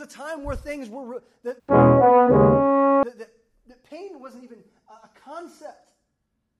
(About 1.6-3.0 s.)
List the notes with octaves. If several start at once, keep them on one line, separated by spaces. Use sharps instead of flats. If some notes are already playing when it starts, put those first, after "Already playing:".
E2 B2 G#3 B3 C#4
B3
D#2 C#3 G#3 B3 C#4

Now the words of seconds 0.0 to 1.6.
a time where things were that,